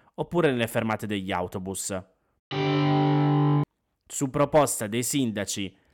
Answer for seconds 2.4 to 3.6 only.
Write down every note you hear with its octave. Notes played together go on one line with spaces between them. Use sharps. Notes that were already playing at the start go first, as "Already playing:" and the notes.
D3 G4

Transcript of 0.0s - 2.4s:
oppure nelle fermate degli autobus.